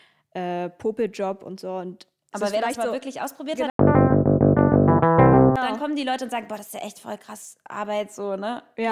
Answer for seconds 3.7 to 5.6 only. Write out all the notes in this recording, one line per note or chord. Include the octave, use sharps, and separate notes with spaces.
G1
D4
G1 C4
G1
G1
G1
G1 D4
G1
E3
E3
C2 C4
C3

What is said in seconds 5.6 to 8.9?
hat, dann kommen die Leute und sagen, boah, das ist ja echt voll krass Arbeit, so, ne? Ja.